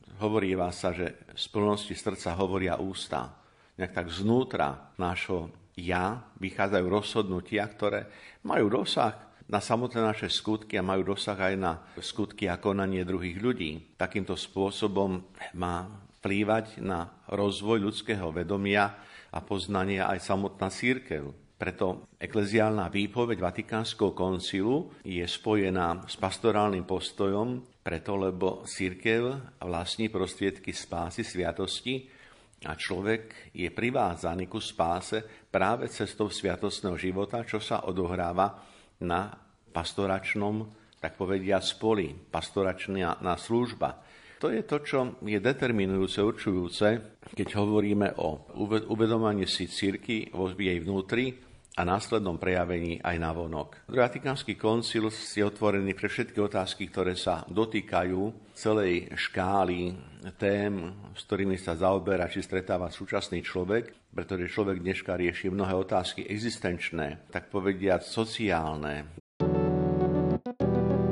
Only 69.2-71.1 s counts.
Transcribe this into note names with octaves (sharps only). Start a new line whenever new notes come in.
E2 D3 F#3 A4
A4
F#4
D4
A3
B3
E2 B2 G3 C#4
B3
C#4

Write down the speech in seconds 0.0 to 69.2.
Hovorí sa, že z plnosti srdca hovoria ústa. Nejak tak znútra nášho ja vychádzajú rozhodnutia, ktoré majú dosah na samotné naše skutky a majú dosah aj na skutky a konanie druhých ľudí. Takýmto spôsobom má vplývať na rozvoj ľudského vedomia a poznania aj samotná církev. Preto ekleziálna výpoveď Vatikánskeho koncilu je spojená s pastorálnym postojom, preto lebo církev vlastní prostriedky spásy sviatosti, a človek je privázaný ku spáse práve cestou sviatostného života, čo sa odohráva na pastoračnom, tak povedia, spoli, pastoračná služba. To je to, čo je determinujúce, určujúce, keď hovoríme o uvedomovaní si círky vo jej vnútri, a následnom prejavení aj na vonok. Vatikánsky koncil je otvorený pre všetky otázky, ktoré sa dotýkajú celej škály tém, s ktorými sa zaoberá či stretáva súčasný človek, pretože človek dneška rieši mnohé otázky existenčné, tak povediať sociálne,